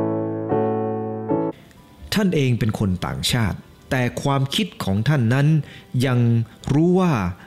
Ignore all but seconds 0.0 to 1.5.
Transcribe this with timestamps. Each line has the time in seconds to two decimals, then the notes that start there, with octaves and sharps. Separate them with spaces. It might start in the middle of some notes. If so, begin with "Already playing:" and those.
Already playing: A2 E3 A3 C#4 E4
0.49 A2 A3 C#4 F#4
1.29 E3 C#4 A4